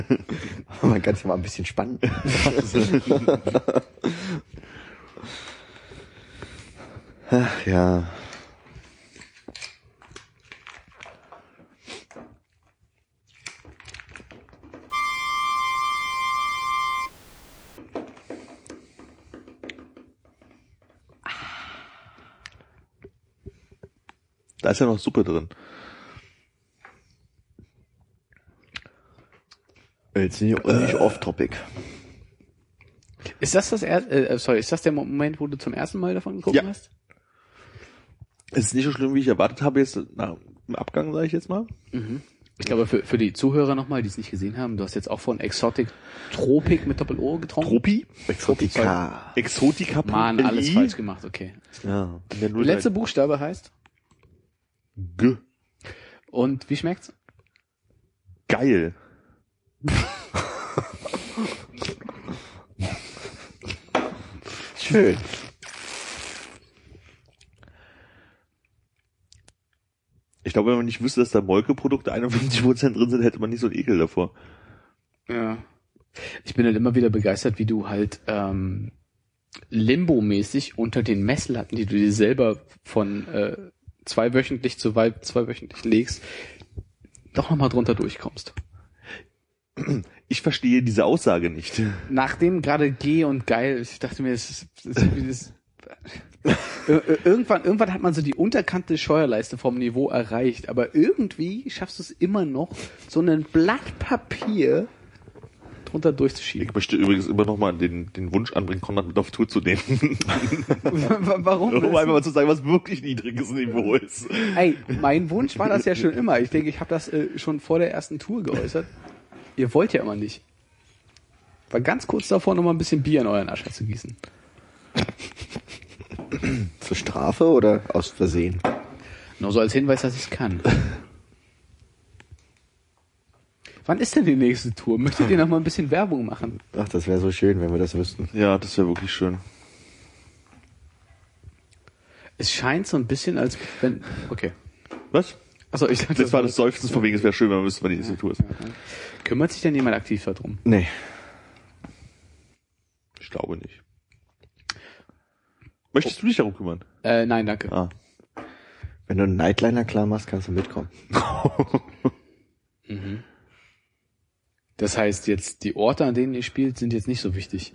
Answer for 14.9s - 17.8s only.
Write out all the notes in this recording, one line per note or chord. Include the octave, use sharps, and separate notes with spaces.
C6 D6